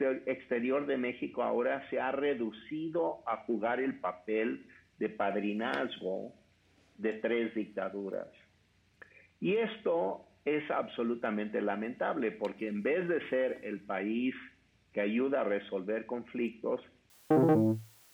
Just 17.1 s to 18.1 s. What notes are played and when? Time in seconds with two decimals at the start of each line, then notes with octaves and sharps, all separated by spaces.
17.30 D#3
17.37 C3
17.43 E3
17.49 D#3
17.55 A2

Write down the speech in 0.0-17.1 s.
exterior de México ahora se ha reducido a jugar el papel de padrinazgo de tres dictaduras. Y esto es absolutamente lamentable porque en vez de ser el país que ayuda a resolver conflictos,